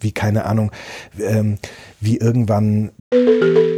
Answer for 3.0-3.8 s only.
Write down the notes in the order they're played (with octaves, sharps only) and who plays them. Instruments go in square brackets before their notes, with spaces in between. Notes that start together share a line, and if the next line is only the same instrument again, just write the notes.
[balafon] B3 B4
A4
E3 G4
A4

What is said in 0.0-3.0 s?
wie, keine Ahnung, ähm, wie irgendwann